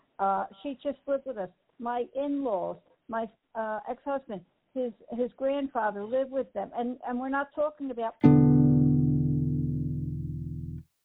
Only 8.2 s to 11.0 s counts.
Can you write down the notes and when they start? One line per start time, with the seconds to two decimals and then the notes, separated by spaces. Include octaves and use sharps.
8.24 E1 D3 B3 D4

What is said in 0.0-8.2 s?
uh, she just lived with us. My in-laws, my uh, ex-husband, his his grandfather lived with them, and and we're not talking about